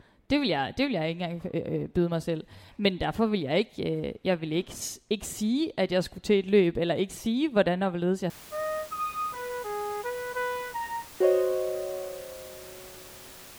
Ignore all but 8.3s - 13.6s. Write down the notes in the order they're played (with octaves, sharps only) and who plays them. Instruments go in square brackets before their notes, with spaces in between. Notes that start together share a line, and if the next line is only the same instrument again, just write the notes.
[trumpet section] D#5
D#6
B4
G#4
B4
B4
A#5
[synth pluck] F#4 C5 C#5 D#5